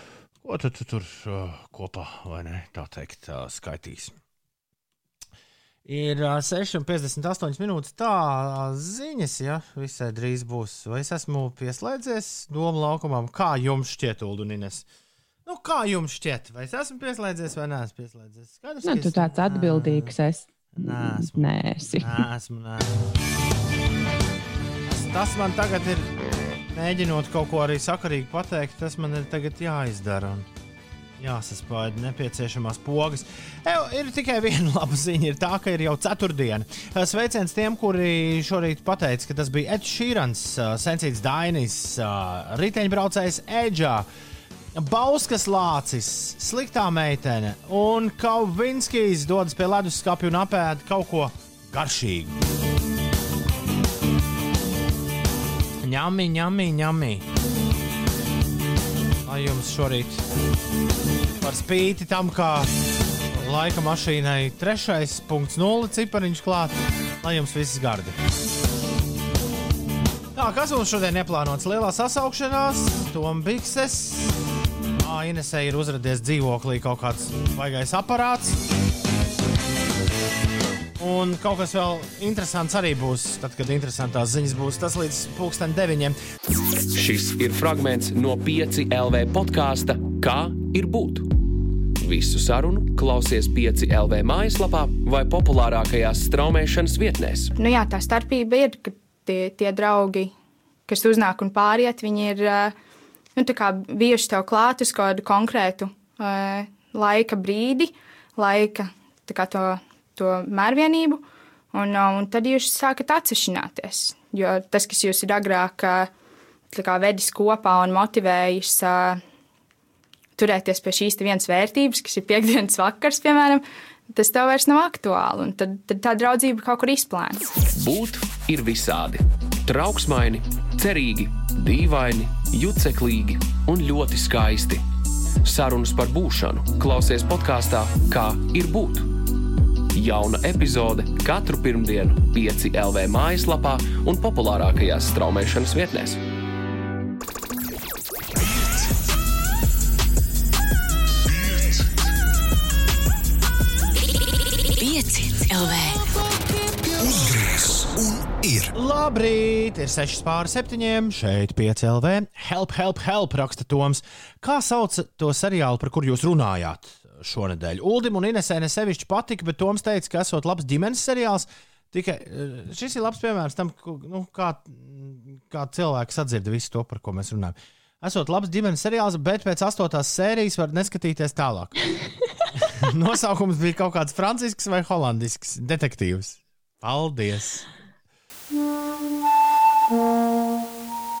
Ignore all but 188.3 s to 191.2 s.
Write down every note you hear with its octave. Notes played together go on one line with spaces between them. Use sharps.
D4
A5
A#3
A#5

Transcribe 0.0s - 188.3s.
Ko tu, tu tur uh, kopā, vai ne? Tā teikt, uh, skaitīs. Ir uh, 6,58 minūtes. Tā uh, ziņas, ja visai drīz būs. Vai es esmu pieslēdzies domu laukumam? Kā jums šķiet, Uldunines? Nu, kā jums šķiet? Vai es esmu pieslēdzies vai neesmu pieslēdzies? Skaidrs, Nu, tu tāds atbildīgs esi. Nē, esmu. Nē, esi. Nē, esmu. Nē. Tas, man tagad ir, mēģinot kaut ko arī sakarīgi pateikt, tas man ir tagad jāizdara. Un jāsaspēj nepieciešamās pogas. Ew, ir tikai viena laba ziņa, ir tā, ka ir jau ceturtdiena. Sveiciens tiem, kuri šorīt pateica, ka tas bija Edžers Šīrans, Sensīts Dainis, riteņbraucējs Edžā. Bauskas lācis, sliktā meitene un Kauvinskijs dodas pie leduskapja un apēda kaut ko garšīgu. Ņemī, ņemī, ņemī. Lai jums šorīt par spīti tam, kā laika mašīnai 3.0 cipariņš klāt, lai jums viss gardi. Tā, kas mums šodien ieplānots? Lielā sasaukšanās, Toms Bikses. Inesē ir uzrādījies dzīvoklī kaut kāds baigais aparāts. Un kaut kas vēl interesants arī būs, tad, kad interesantās ziņas būs. Tas līdz pulksten deviņiem. Šis ir fragments no 5 LV podkāsta Kā ir būt? Visu sarunu klausies 5 LV mājaslapā vai populārākajās straumēšanas vietnēs. Nu jā, tā starpība ir, ka tie, tie draugi, kas uznāk un pāriet, viņi ir eh, nu, bijuši tev klāt uz kādu konkrētu uh, laika brīdi, laika kā to, to mērvienību. Un, uh, un tad jūs sākat atsevišķināties. Jo tas, kas jūs ir agrāk kā vedis kopā un motivējis turēties pie šīs vienas vērtības, kas ir piekdienas vakars, piemēram, tas tev vairs nav aktuāli. Tad, tad tā draudzība kaut kur izplēns. Būt ir visādi. Trauksmaini, cerīgi, dīvaini, juceklīgi un ļoti skaisti. Sarunas par būšanu klausies podkāstā Kā ir būt. Jauna epizode katru pirmdienu, 5 LV mājaslapā un populārākajās straumēšanas vietnēs. Pieci LV. Labrīt, ir 6 pāri 7. Šeit 5 LV. Help, help, help, raksta Toms. Kā sauc to seriālu, par kur jūs runājāt šonadēļ? Uldim un Inesē nesevišķi patika, bet Toms teica, ka esot labs ģimenes seriāls. Tikai eh, šis ir labs piemērs tam, nu, kā, kā cilvēks atzird visu to, par ko mēs runājam. Esot labs ģimenes seriāls, bet pēc astotās sērijas var neskatīties tālāk. Nosaukums bija kaut kāds francisks vai holandisks detektīvs. Paldies!